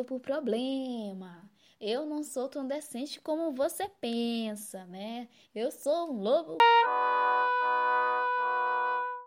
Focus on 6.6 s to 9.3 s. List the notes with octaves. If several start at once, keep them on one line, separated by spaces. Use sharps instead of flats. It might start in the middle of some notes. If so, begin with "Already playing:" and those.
Already playing: A#4
G#3 B3 D4 F#4 B4
B3 D#4 F#4
A#3 D#4 F#4